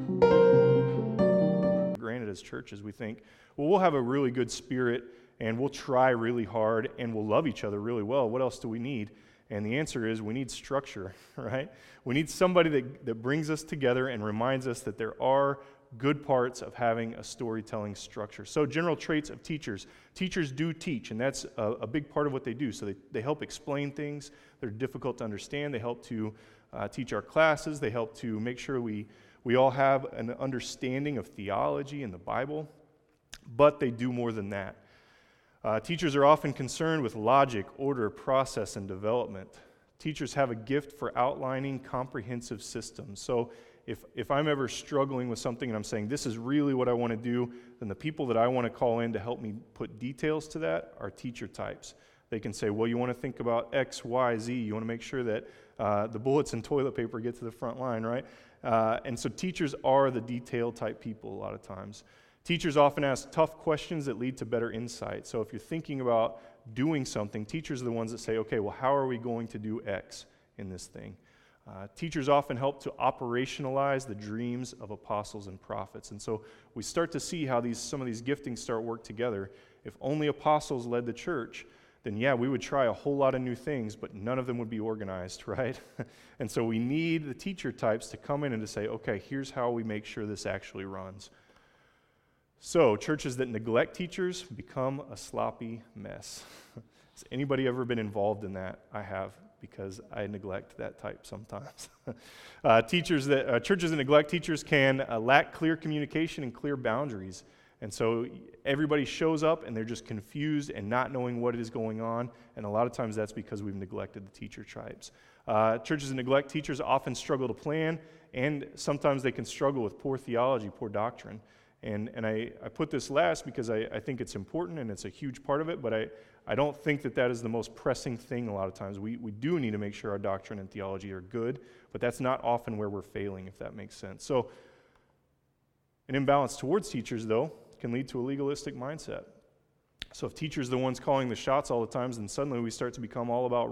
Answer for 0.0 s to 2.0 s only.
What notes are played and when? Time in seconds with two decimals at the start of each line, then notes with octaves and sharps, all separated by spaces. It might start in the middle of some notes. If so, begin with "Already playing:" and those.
Already playing: C3 D#3 C4
0.08 F#3
0.22 A#4
0.31 D#3 C5
0.52 C3
0.75 C4
0.97 A3
1.19 F#3 D5
1.41 D#3
1.63 C4 D5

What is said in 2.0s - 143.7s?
granted as churches. We think, well, we'll have a really good spirit and we'll try really hard and we'll love each other really well. What else do we need? And the answer is we need structure, right? We need somebody that, that brings us together and reminds us that there are good parts of having a storytelling structure. So, general traits of teachers. Teachers do teach, and that's a, a big part of what they do. So, they, they help explain things that are difficult to understand. They help to uh, teach our classes. They help to make sure we, we all have an understanding of theology and the Bible. But they do more than that. Uh, teachers are often concerned with logic, order, process, and development. Teachers have a gift for outlining comprehensive systems. So, if, if I'm ever struggling with something and I'm saying, this is really what I want to do, then the people that I want to call in to help me put details to that are teacher types. They can say, well, you want to think about X, Y, Z. You want to make sure that uh, the bullets and toilet paper get to the front line, right? Uh, and so teachers are the detail type people a lot of times. Teachers often ask tough questions that lead to better insight. So if you're thinking about doing something, teachers are the ones that say, okay, well, how are we going to do X in this thing? Uh, teachers often help to operationalize the dreams of apostles and prophets. And so we start to see how these, some of these giftings start work together. If only apostles led the church, then yeah, we would try a whole lot of new things, but none of them would be organized, right? and so we need the teacher types to come in and to say, okay, here's how we make sure this actually runs. So, churches that neglect teachers become a sloppy mess. Has anybody ever been involved in that? I have because I neglect that type sometimes. uh, teachers that, uh, churches that neglect teachers can uh, lack clear communication and clear boundaries. And so everybody shows up and they're just confused and not knowing what is going on. And a lot of times that's because we've neglected the teacher tribes. Uh, churches that neglect teachers often struggle to plan, and sometimes they can struggle with poor theology, poor doctrine. And, and I, I put this last because I, I think it's important and it's a huge part of it, but I, I don't think that that is the most pressing thing a lot of times. We, we do need to make sure our doctrine and theology are good, but that's not often where we're failing, if that makes sense. So, an imbalance towards teachers, though, can lead to a legalistic mindset. So, if teachers are the ones calling the shots all the times, then suddenly we start to become all about